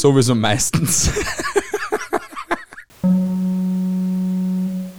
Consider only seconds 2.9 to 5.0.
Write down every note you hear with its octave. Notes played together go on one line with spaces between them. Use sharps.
F#3